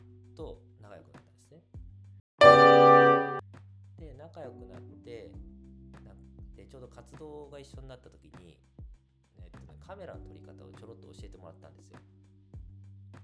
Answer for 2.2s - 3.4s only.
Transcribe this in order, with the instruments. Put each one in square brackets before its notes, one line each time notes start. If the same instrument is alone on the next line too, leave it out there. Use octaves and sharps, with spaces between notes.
[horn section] C#3 B3 G4 [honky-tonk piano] D5